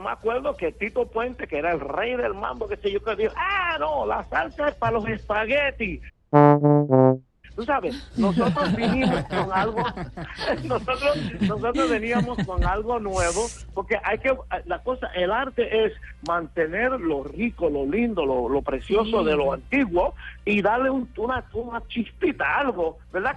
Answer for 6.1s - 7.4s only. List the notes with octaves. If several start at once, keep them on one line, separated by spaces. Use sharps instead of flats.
D3
D3
C3